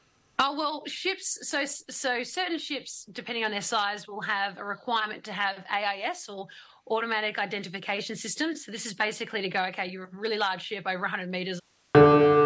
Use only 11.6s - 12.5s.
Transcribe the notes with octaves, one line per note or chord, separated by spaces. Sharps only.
D3